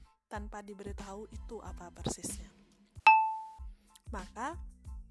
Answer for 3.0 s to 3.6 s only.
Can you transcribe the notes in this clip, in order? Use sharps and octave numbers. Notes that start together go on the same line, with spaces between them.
A5